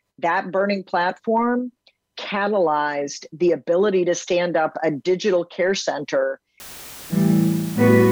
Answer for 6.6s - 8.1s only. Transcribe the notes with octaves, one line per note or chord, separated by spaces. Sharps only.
A2 E3 G3
A2 G3 B3 F#4 B4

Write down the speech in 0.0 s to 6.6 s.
that burning platform catalyzed the ability to stand up a digital care center